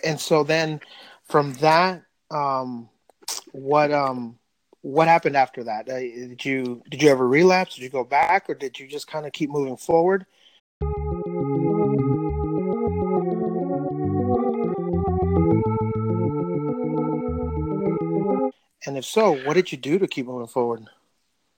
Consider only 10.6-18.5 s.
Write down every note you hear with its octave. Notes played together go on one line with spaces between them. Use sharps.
D2 G#4
D2
F3
F3
C#3
E3
G#3
C#3
C3 G#4
D#3
D2
D#3
F#3
A#3
F2
F#3
F3 F#4
A3
F3
C#4
D3
D3
G2
B3
A#3 G4
A#3 G#4
F3 F#4
G4
F3
F2 G4
F2 F#4
F2 G4
E3 G#4
A2 A4
A2
A2
A2
F3
D3
F3
D3
B3
D#3
B3
B3
D#2
D#2
D#3
G3
E3 G#4
E3
G3
C4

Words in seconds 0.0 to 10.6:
And so then from that, um, what, um, what happened after that? Uh, did you, did you ever relapse? Did you go back or did you just kind of keep moving forward?